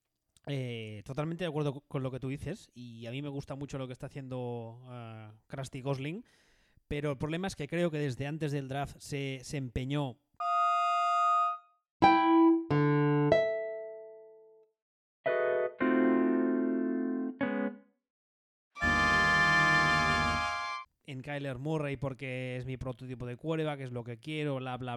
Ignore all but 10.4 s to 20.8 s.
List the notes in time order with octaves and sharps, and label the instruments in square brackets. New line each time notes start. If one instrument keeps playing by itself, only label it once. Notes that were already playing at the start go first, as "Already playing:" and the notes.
[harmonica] F5 D#6
[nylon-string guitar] E4 G5
D3
E5
[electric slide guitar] F#4 G#4 A4 B4 D#5 E5
A3 C4 D#4 F4 F#4 C5
G#3 B3 C#4
[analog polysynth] G1 D#2 [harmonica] D#5 F5 G#5 [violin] C6 D6 [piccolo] A6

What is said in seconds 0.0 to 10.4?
eh, totalmente de acuerdo con lo que tú dices y a mí me gusta mucho lo que está haciendo uh, Krusty Gosling, pero el problema es que creo que desde antes del draft se, se empeñó